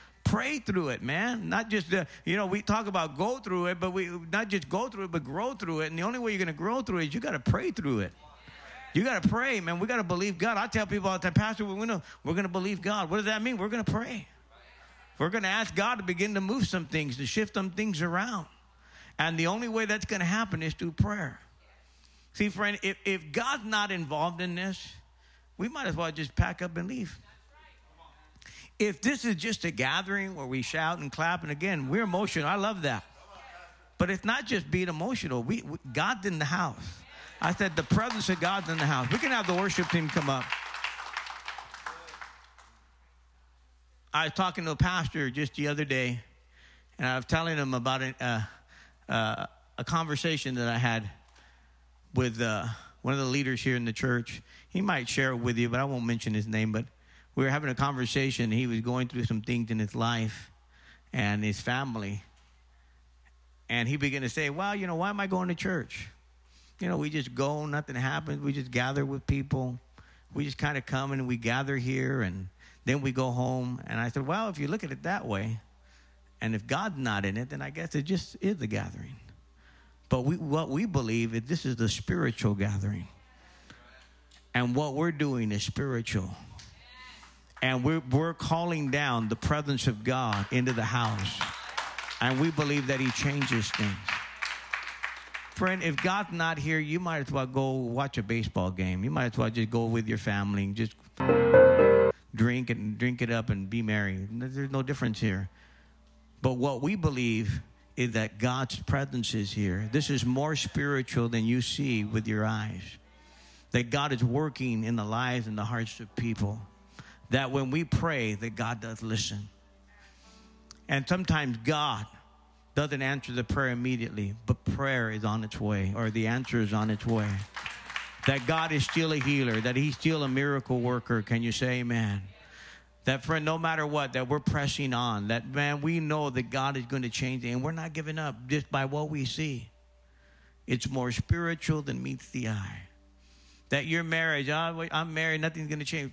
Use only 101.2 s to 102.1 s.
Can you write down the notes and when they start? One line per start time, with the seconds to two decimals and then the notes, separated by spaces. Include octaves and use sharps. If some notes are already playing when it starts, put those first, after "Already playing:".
Already playing: F2 C3 G3
101.29 A#3 A#4
101.54 F2 C5
101.79 G3 A#4